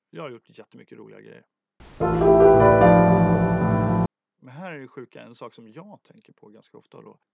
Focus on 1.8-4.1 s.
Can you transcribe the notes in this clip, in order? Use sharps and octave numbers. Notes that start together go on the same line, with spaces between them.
A1 F4 A4
E4 G4
A3
G4 B4
A2
B4 D5
F3 D5 F5
A1
A3
A2
F3